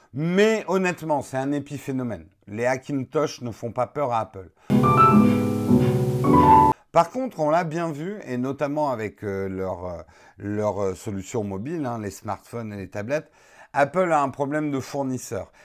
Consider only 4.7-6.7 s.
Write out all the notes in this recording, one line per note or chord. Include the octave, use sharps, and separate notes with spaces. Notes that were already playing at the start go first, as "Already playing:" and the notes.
Already playing: C#2 B2 G#3 B3
D6
E6
G#2 G#3 B3 D6
C#2 B2 F#3 B3
E2 D3 F#3 B3 C#6
B5
A5
B5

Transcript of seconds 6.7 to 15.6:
Par contre, on l'a bien vu, et notamment avec euh, leur, euh, euh, solution mobile, hein, les smartphones et les tablettes, Apple a un problème de fournisseur.